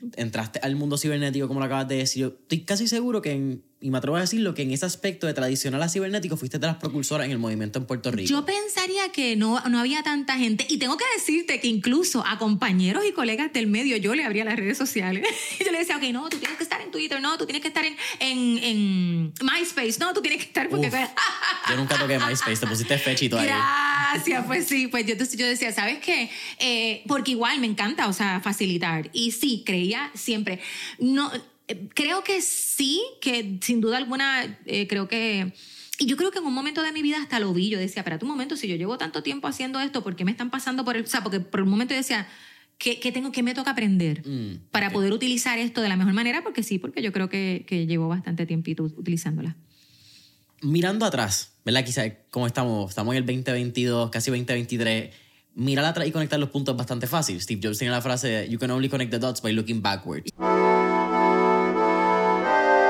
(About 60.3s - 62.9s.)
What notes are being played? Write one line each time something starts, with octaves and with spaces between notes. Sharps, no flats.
F#3 B3 E4 A4
F#3 B3 E4 A4
F#3 B3 E4 A4
A#3 D4 G4 C5 D#5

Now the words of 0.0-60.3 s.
entraste al mundo cibernético, como lo acabas de decir. Yo estoy casi seguro que, en, y me atrevo a decirlo, que en ese aspecto de tradicional a cibernético fuiste de las precursoras en el movimiento en Puerto Rico. Yo pensaría que no, no había tanta gente, y tengo que decirte que incluso a compañeros y colegas del medio yo le abría las redes sociales. y yo le decía, ok, no, tú tienes que estar en Twitter, no, tú tienes que estar en, en, en MySpace, no, tú tienes que estar porque... Uf, yo nunca toqué MySpace, te pusiste fechito ahí. Gracias, pues sí, pues yo, yo decía, ¿sabes qué? Eh, porque igual me encanta, o sea, facilitar. Y sí, creía siempre. No, creo que sí, que sin duda alguna, eh, creo que... Y yo creo que en un momento de mi vida hasta lo vi, yo decía, espérate un momento, si yo llevo tanto tiempo haciendo esto, ¿por qué me están pasando por el... O sea, porque por un momento yo decía, ¿qué, qué tengo, qué me toca aprender Mm, para ok. poder utilizar esto de la mejor manera? Porque sí, porque yo creo que, que llevo bastante tiempito utilizándola. Mirando atrás, ¿verdad? Quizás como estamos, estamos en el 2022, casi 2023. mirar atrás y conectar los puntos es bastante fácil. Steve Jobs tiene la frase, you can only connect the dots by looking backwards.